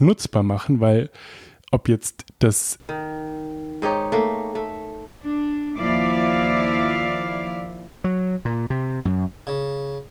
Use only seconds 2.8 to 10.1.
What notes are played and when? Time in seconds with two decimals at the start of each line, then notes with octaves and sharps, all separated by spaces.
2.89 D#3
3.82 G#2 D#4 G4 C#5
4.12 A3 A#3
4.55 A3
5.24 D4
5.78 D#2 F3 E4 D5 F5
8.04 F#3
8.45 A#2
8.70 C3
9.05 F#2
9.47 C#3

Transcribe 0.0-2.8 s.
nutzbar machen, weil ob jetzt das